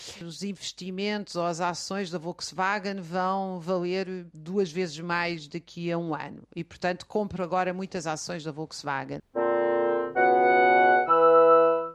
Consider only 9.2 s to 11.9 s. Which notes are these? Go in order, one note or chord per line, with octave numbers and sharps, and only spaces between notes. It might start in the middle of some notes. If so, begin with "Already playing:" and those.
A#2 D3 C4
C#2 B2 F#5
E3 B4 E6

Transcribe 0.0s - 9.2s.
os investimentos ou as ações da Volkswagen vão valer duas vezes mais daqui a um ano. E, portanto, compro agora muitas ações da Volkswagen.